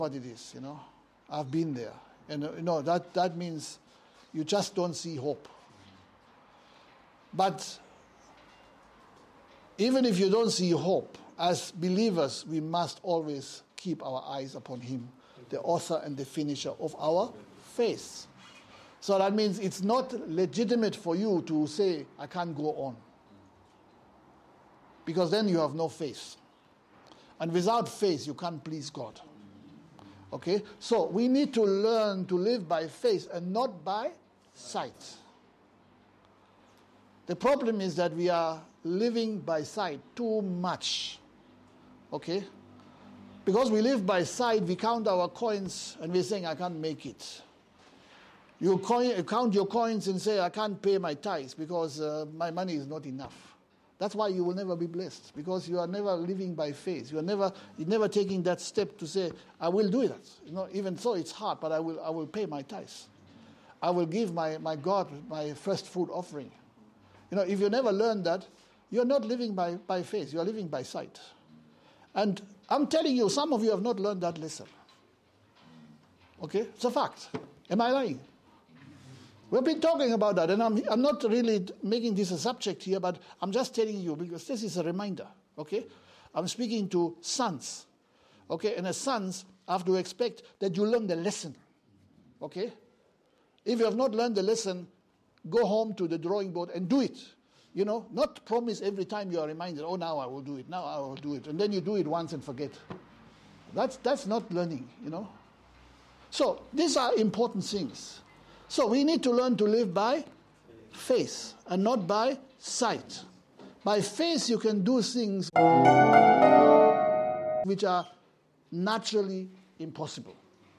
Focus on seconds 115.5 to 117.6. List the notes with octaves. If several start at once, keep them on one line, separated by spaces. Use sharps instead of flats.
E3 F5
C3
D4 F#5
A3
E3 F5
C3
D4 D#5
A3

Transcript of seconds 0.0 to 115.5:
what it is, you know. I've been there. And uh, you know, that, that means you just don't see hope. But even if you don't see hope, as believers, we must always keep our eyes upon Him, the author and the finisher of our faith. So that means it's not legitimate for you to say, I can't go on. Because then you have no faith. And without faith, you can't please God. Okay? So we need to learn to live by faith and not by sight. The problem is that we are living by sight too much. Okay? Because we live by sight, we count our coins and we're saying, I can't make it. You coin, count your coins and say, I can't pay my tithes because uh, my money is not enough. That's why you will never be blessed because you are never living by faith. You are never, you're never taking that step to say, I will do that. You know, even though it's hard, but I will, I will pay my tithes. I will give my, my God my first fruit offering. You know, if you never learn that, you're not living by, by faith, you're living by sight. And I'm telling you, some of you have not learned that lesson. Okay? It's a fact. Am I lying? We've been talking about that, and I'm, I'm not really making this a subject here, but I'm just telling you because this is a reminder, okay? I'm speaking to sons, okay? And as sons, I have to expect that you learn the lesson, okay? If you have not learned the lesson, go home to the drawing board and do it. You know, not promise every time you are reminded, oh, now I will do it, now I will do it. And then you do it once and forget. That's, that's not learning, you know. So, these are important things. So we need to learn to live by faith and not by sight. By faith, you can do things